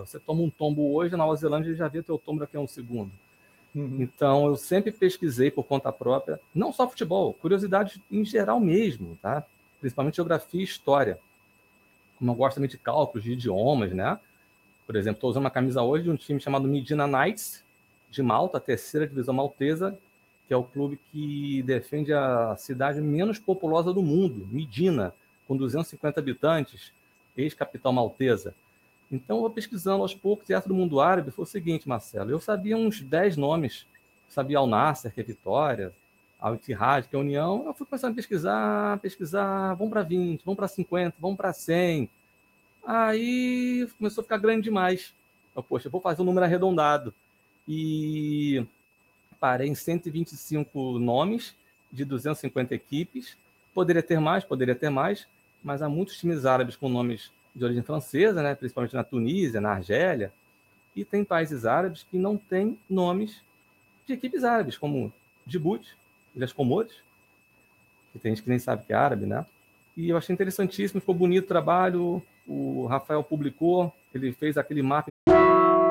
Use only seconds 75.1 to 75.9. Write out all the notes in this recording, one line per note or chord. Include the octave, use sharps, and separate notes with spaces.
E4 F#4 E5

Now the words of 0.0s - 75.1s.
Você toma um tombo hoje, na Nova Zelândia já vê teu tombo daqui a um segundo. Uhum. Então eu sempre pesquisei por conta própria, não só futebol, curiosidade em geral mesmo, tá? Principalmente geografia e história. Como eu gosto também de cálculos, de idiomas, né? Por exemplo, estou usando uma camisa hoje de um time chamado Medina Knights, de Malta, a terceira divisão maltesa, que é o clube que defende a cidade menos populosa do mundo, Medina com 250 habitantes, ex-capital maltesa. Então, eu vou pesquisando aos poucos, e do mundo árabe foi o seguinte, Marcelo, eu sabia uns 10 nomes, sabia Al-Nasser, que é Vitória, Al-Ittihad, que é União, eu fui começando a pesquisar, pesquisar, vamos para 20, vamos para 50, vamos para 100. Aí começou a ficar grande demais. Eu, poxa, eu vou fazer um número arredondado. E parei em 125 nomes de 250 equipes. Poderia ter mais, poderia ter mais, mas há muitos times árabes com nomes de origem francesa, né, principalmente na Tunísia, na Argélia, e tem países árabes que não têm nomes de equipes árabes, como Djibouti, Ilhas Comores, que tem gente que nem sabe que é árabe, né? E eu achei interessantíssimo, ficou bonito o trabalho, o Rafael publicou, ele fez aquele mapa